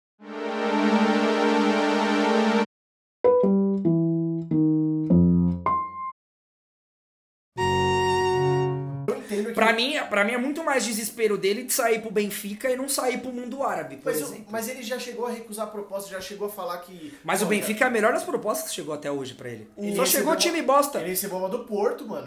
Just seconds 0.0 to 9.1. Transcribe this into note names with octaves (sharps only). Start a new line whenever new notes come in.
G#3 A3 D4 A4 A#4 G5
B4
G3
E3
D#3
F2
C6
F#1 F#4 A#5
C#3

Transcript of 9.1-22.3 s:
é que- Pra mim, pra mim é muito mais desespero dele de sair pro Benfica e não sair pro mundo árabe, por Mas, o- exemplo. mas ele já chegou a recusar a proposta, já chegou a falar que. Mas o Benfica é a melhor das propostas que chegou até hoje pra ele. ele Só chegou recebeu time bosta. Ele recebeu uma do Porto, mano.